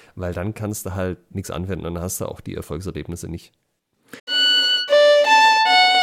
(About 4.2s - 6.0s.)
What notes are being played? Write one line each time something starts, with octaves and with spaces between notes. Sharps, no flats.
F#6
D5
A5
F#5